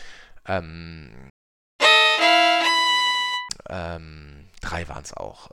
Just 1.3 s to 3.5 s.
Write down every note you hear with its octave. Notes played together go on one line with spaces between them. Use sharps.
A4 D#5
E4 F5
B5